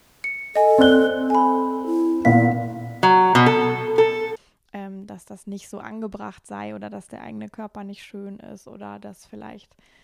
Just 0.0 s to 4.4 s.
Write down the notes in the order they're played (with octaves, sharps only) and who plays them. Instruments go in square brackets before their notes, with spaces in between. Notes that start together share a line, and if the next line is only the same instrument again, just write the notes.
[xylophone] C#7
[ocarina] A4 [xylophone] D#5 G#5
[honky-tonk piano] C4 F#6 [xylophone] D5 G7
[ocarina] A4 [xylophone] G#5 B5
[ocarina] E4
[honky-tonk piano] A#2 B3 F5 [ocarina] E4 [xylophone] B6
[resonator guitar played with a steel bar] F#3
B2
A4
A4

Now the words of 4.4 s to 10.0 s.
ähm, dass das nicht so angebracht sei oder dass der eigene Körper nicht schön ist oder dass vielleicht